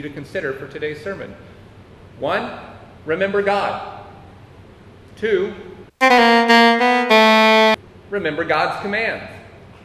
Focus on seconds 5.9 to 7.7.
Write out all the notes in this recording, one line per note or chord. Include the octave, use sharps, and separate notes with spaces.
C4
B3
A#3
A#3
B3
A3